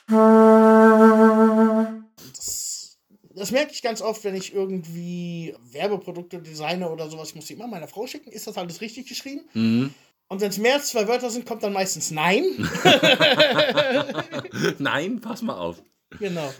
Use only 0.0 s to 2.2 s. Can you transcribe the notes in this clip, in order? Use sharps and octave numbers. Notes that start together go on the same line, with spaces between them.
A3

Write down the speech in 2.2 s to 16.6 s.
Und das, das merke ich ganz oft, wenn ich irgendwie Werbeprodukte designe oder sowas. Ich muss die immer meiner Frau schicken. Ist das alles richtig geschrieben? Mhm. Und wenn es mehr als zwei Wörter sind, kommt dann meistens Nein. Nein, pass mal auf. genau.